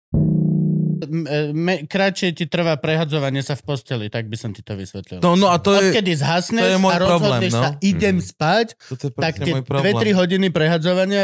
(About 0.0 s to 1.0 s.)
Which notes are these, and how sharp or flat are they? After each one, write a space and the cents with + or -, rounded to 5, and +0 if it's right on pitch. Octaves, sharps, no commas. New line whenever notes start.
D#3 +5 F#3 +0 A3 -30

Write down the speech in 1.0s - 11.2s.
e, me, kratšie ti trvá prehadzovanie sa v posteli, tak by som ti to vysvetlil. No, no a to je, Odkedy zhasneš to je môj a rozhodneš problém, no. sa, idem Mhm. spať, tak tie môj problém. 2-3 hodiny prehadzovania